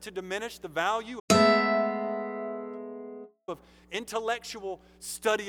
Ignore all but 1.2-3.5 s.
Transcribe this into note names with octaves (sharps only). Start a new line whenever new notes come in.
G#3 A3 B3 E5